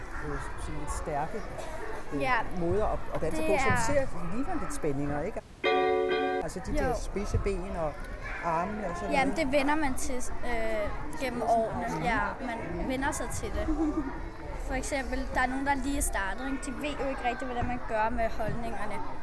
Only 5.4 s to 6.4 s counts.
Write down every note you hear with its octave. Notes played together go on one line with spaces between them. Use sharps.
C#4 F#4 A4 C#5 F#5
C#4 F#4 A4 C#5 F#5